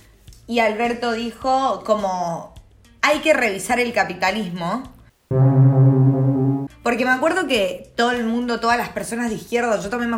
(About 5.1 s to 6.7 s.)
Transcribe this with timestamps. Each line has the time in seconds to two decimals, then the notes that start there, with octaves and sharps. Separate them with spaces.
5.31 C3
5.41 C#3
5.52 C3
5.62 C#3
5.72 C3
5.82 C#3
5.92 C3
6.03 C#3
6.13 C3
6.24 C#3
6.35 C3
6.44 C#3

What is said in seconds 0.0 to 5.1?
y Alberto dijo como hay que revisar el capitalismo.